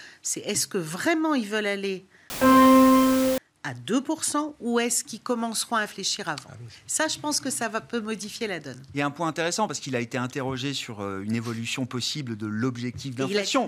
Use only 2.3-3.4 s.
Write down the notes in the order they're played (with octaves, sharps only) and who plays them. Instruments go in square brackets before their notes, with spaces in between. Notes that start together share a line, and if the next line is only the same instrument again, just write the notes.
[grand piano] C4 [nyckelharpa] C5